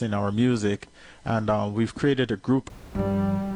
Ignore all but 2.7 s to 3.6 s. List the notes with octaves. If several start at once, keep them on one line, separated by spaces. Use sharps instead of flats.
G2 F3 G3